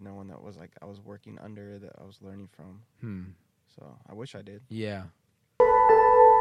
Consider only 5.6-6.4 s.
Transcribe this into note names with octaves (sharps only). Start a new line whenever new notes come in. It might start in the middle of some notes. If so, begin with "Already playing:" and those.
Already playing: A4 B4 A5 B5
A4 A5